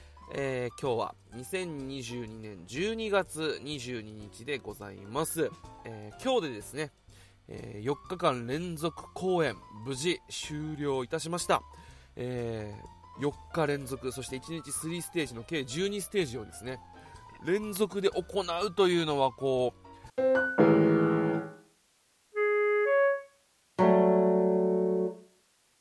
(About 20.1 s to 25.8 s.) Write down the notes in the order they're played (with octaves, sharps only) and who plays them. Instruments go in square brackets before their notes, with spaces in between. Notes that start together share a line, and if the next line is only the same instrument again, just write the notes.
[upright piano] C4
F#6
A1 D#3 E3 G#3
[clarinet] G#4
C#5
[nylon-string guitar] F#3 G3 A3